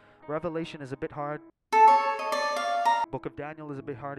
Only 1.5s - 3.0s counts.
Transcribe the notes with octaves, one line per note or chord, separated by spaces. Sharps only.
A4
C#5
D#5
D5
F5
A#5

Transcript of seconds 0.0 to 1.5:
Revelation is a bit hard.